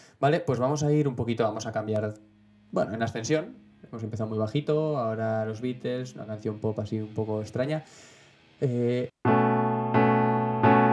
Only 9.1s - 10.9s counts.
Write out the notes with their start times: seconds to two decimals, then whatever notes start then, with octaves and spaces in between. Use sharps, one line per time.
9.25 B2 A3 C#4
9.94 B2 A3 C#4
10.63 B2 A3 C#4